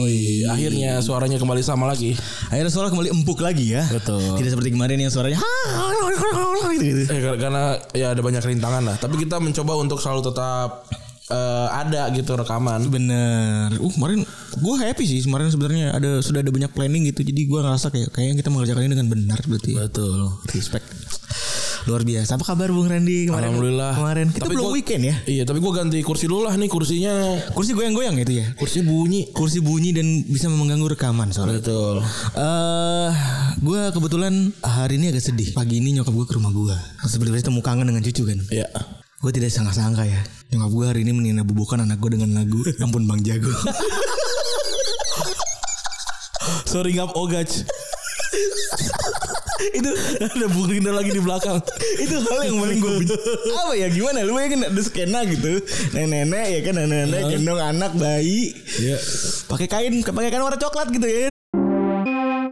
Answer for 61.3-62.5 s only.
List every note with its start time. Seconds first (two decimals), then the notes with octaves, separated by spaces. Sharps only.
61.54 G3 C#4 F4
62.06 C4 D#7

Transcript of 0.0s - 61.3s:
Akhirnya suaranya kembali sama lagi Akhirnya suara kembali empuk lagi ya Betul. Tidak seperti kemarin yang suaranya gitu. Eh, kar- karena ya ada banyak rintangan lah Tapi kita mencoba untuk selalu tetap eh, Ada gitu rekaman Bener. Uh kemarin gue happy sih kemarin sebenarnya ada sudah ada banyak planning gitu. Jadi gue ngerasa kayak kayaknya kita mengerjakan ini dengan benar berarti. Betul Respect. Luar biasa. Apa kabar Bung Randy kemarin? Alhamdulillah Kemarin kita Tapi belum gua- weekend ya. Iya tapi gue ganti kursi dulu lah nih kursinya Kursi goyang-goyang gitu ya. Kursi bunyi Kursi bunyi dan bisa mengganggu rekaman soalnya. Betul Eh, gue kebetulan hari ini agak sedih. Pagi ini nyokap gue ke rumah gue. Seperti biasa temu kangen dengan cucu kan. Iya Gue tidak sangka-sangka ya. Nyokap gue hari ini menina bubukan anak gue dengan lagu Ampun Bang Jago. Sorry ngap ogaj itu ada Bung Rina lagi di belakang. Itu hal yang paling gue apa ya? Gimana? Lu ya kan ada skena gitu. Nenek-nenek ya kan? Nenek-nenek gendong anak bayi. Iya. Pakai kain pakai kain warna coklat gitu ya kan?